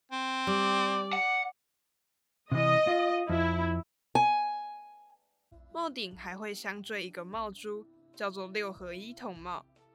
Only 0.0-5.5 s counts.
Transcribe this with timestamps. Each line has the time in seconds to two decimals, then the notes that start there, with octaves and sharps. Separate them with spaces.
0.12 C4
0.47 G3 D5
1.13 F#5
2.52 C3 E3 D#5
2.87 F4
3.29 F2 E4
4.15 G#5